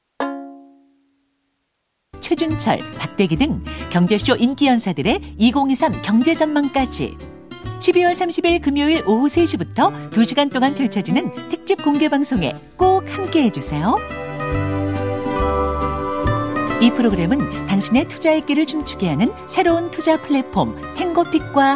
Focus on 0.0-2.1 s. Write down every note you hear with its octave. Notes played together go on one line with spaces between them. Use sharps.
C#4 F4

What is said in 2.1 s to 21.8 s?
최준철, 박대기 등 경제쇼 인기 연사들의 2023 경제 전망까지 12월 30일 금요일 오후 3시부터 2시간 동안 펼쳐지는 특집 공개 방송에 꼭 함께 해주세요. 이 프로그램은 당신의 투자의 길을 춤추게 하는 새로운 투자 플랫폼 행거픽과